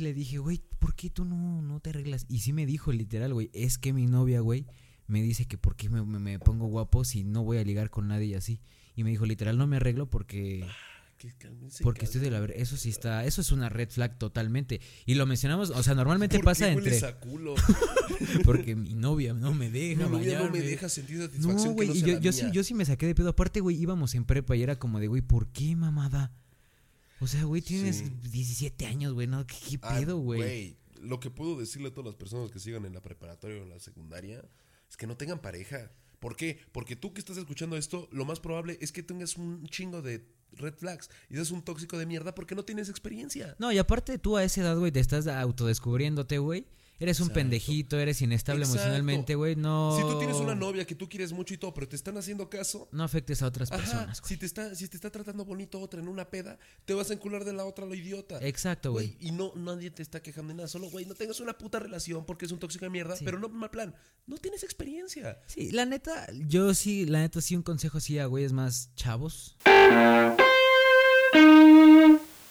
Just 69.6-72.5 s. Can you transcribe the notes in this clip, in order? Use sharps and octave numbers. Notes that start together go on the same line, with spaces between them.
G4 A4
A#2
C5
D#4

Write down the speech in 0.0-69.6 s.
le dije, güey, ¿por qué tú no, no te arreglas? Y sí me dijo literal, güey, es que mi novia, güey, me dice que por qué me, me- me pongo guapo si no voy a ligar con nadie y así. Y me dijo, literal, no me arreglo porque... Que cálmense, Porque estoy de la ver, eso sí está, eso es una red flag totalmente. Y lo mencionamos, o sea, normalmente ¿Por pasa qué entre hueles a culo? porque mi novia no me deja Mi novia no me bañarme. deja sentir satisfacción No, güey, no yo, yo sí, yo sí me saqué de pedo. Aparte, güey, íbamos en prepa y era como de, güey, ¿por qué, mamada? O sea, güey, tienes Sí. 17 años, güey, ¿no? ¿Qué, qué Ah, pedo, güey? Lo que puedo decirle a todas las personas que sigan en la preparatoria o en la secundaria es que no tengan pareja. ¿Por qué? Porque tú que estás escuchando esto, lo más probable es que tengas un chingo de red flags y seas un tóxico de mierda porque no tienes experiencia. No, y aparte tú a esa edad, güey, te estás autodescubriéndote, güey. Eres un Exacto. pendejito, eres inestable Exacto. emocionalmente, güey. No. Si tú tienes una novia que tú quieres mucho y todo, pero te están haciendo caso. No afectes a otras Ajá, personas, güey. si te está si te está tratando bonito otra en una peda, te vas a encular de la otra lo idiota. Exacto, güey. Y no nadie te está quejando de nada, solo güey, no tengas una puta relación porque es un tóxico de mierda, pero no mal plan. No tienes experiencia. Sí, la neta, yo sí, la neta, sí, un consejo así a güeyes más chavos.